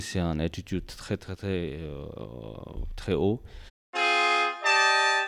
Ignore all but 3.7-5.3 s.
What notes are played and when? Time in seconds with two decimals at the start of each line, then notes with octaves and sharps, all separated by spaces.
3.94 C4 F4 G#4
4.63 G4 D5 D#5 A5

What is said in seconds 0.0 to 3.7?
c'est une attitude très, très, très, euh, très haut.